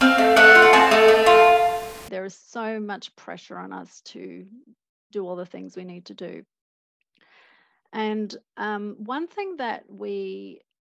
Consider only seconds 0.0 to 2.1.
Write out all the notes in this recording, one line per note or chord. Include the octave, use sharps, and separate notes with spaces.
C4 F5
A3
A3 F#5
F4
F#5
C4 A5
A3
A3
F4